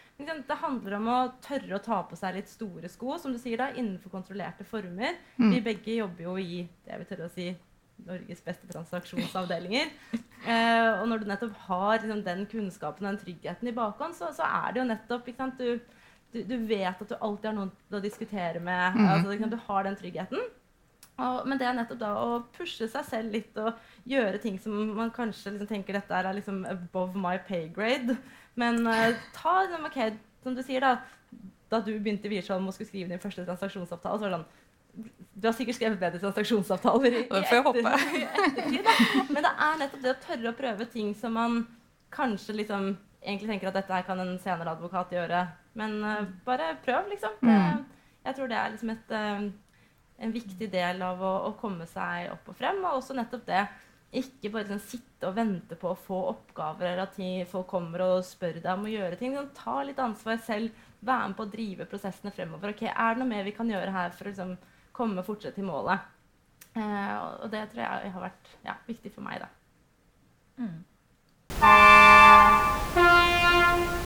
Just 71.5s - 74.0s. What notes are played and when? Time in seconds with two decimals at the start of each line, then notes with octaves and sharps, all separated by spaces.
71.63 G#3 A5 C6 D6
72.96 F4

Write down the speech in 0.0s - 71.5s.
Men det handler om å tørre å ta på seg litt store sko, som du sier da, innenfor kontrollerte former. Mm. Vi begge jobber jo i det vil tørre å si, Norges beste transaksjonsavdelinger. Eh, og når du nettopp har liksom, den kunnskapen og den tryggheten i bakhånd, så, så er det jo nettopp du, du, du, vet at du alltid har noen å diskutere med. Mm. Altså, du har den tryggheten. Og, men det er nettopp da å pushe seg selv litt og gjøre ting som man kanskje liksom tenker dette er liksom above my pay grade. Men uh, ta den, ok, som du sier, da da du begynte i Wiersholm og skulle skrive din første transaksjonsavtale, så var det sånn Du har sikkert skrevet bedre transaksjonsavtaler i, i, etter, i ettertid. Da. Men det er nettopp det å tørre å prøve ting som man kanskje liksom egentlig tenker at dette her kan en senere advokat gjøre. Men uh, bare prøv, liksom. Mm. jeg tror det er liksom et uh, en viktig del av å, å, komme seg opp og frem. Og også nettopp det ikke bare sånn, sitte og vente på å få oppgaver, eller at folk kommer og spør deg om å gjøre ting. Sånn, ta litt ansvar selv. Være med på å drive prosessene fremover. Ok, Er det noe mer vi kan gjøre her for å liksom, komme fortsatt til målet? Eh, og det tror jeg har vært ja, viktig for meg. da. Mm.